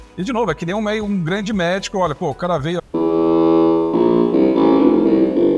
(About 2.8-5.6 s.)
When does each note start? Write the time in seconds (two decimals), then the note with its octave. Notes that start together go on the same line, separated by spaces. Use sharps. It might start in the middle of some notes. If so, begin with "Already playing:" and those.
2.94 E2
3.92 A#1
4.32 C2
4.55 A1
4.79 F1
5.05 C2
5.35 G1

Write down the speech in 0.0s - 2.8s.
E de novo, é que nem um, um grande médico, olha, pô, o cara veio